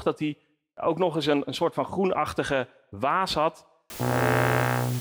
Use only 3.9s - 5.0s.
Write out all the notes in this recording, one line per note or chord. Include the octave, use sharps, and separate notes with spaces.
B1 F2 B2